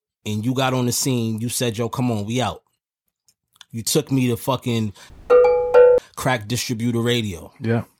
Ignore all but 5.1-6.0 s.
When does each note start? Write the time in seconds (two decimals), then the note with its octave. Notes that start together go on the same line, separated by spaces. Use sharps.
5.30 G#4 A4 B4 E5
5.44 G#5
5.74 B4 C5 D5 E5 F#5 A5